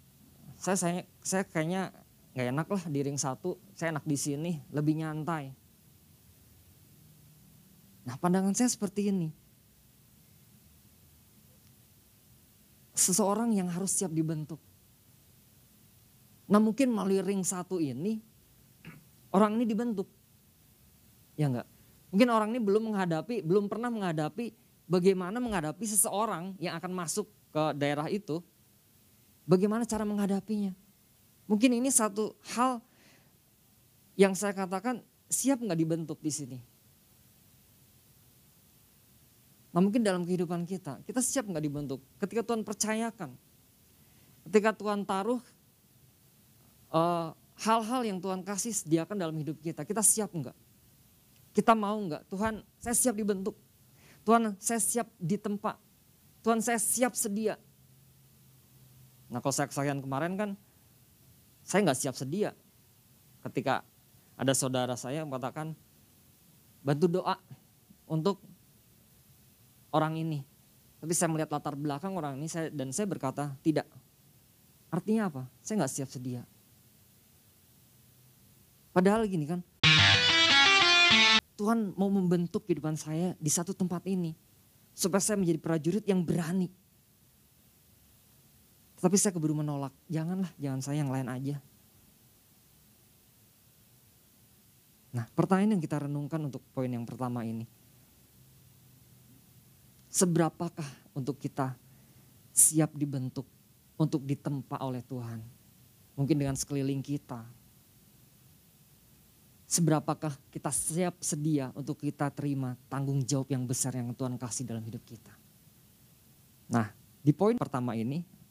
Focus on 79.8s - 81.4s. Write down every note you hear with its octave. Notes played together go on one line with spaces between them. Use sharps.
D#3
G2
B4
E4
C#4
G4
F4
A3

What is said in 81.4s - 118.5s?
Tuhan mau membentuk kehidupan saya di satu tempat ini. Supaya saya menjadi prajurit yang berani. Tapi saya keburu menolak. Janganlah, jangan saya yang lain aja. Nah pertanyaan yang kita renungkan untuk poin yang pertama ini. Seberapakah untuk kita siap dibentuk untuk ditempa oleh Tuhan? Mungkin dengan sekeliling kita, Seberapakah kita siap sedia untuk kita terima tanggung jawab yang besar yang Tuhan kasih dalam hidup kita. Nah, di poin pertama ini